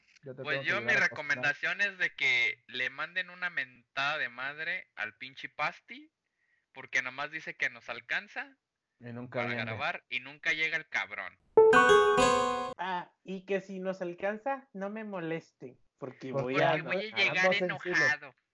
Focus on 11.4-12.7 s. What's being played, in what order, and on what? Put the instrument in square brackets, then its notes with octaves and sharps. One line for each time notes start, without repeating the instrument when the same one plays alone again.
[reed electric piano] A4
[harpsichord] B3 [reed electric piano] C#6 F#6 G6
[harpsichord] G#4
B3 C5 C#5